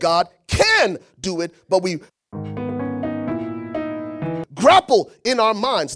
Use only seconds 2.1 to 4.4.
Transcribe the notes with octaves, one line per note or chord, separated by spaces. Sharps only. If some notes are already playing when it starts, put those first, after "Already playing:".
G#2 D#3
B3
B3
C#4
D#4
A#2 E4
D#4
E3